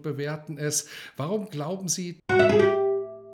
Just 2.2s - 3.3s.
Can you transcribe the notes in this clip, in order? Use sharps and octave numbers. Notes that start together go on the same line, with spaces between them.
F#4
E5
G#4
G4